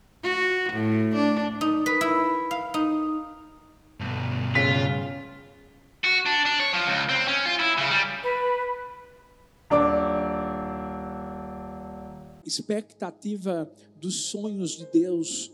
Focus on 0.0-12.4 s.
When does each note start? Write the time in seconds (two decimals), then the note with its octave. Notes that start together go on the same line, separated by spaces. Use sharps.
0.24 F#4
0.72 A2
1.15 D4
1.61 D#4
1.86 B4
2.01 E4
2.51 F5
2.74 D#4
4.00 G2 B2
4.55 C#3 F4 B6
6.04 F#4
6.26 D4
6.45 D4
6.60 C#5
6.73 F3
6.87 C#2
7.09 C4
7.28 C#4
7.46 F4
7.60 E4
7.78 C#3
7.91 G3
8.23 B4
9.70 D#1 D4 D6